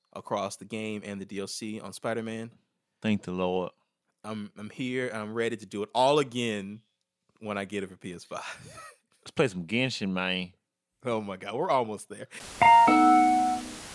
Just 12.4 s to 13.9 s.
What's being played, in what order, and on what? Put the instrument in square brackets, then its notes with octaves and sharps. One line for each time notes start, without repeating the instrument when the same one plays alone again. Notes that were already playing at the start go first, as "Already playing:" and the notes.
[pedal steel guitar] F5 A#5
[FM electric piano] A3 B3 D#4 [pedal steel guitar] F#5 E6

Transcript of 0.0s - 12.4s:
across the game and the DLC on Spider-Man. Thank the Lord. I'm I'm here and I'm ready to do it all again when I get it for PS5. Let's play some Genshin, man. oh my god, we're almost there.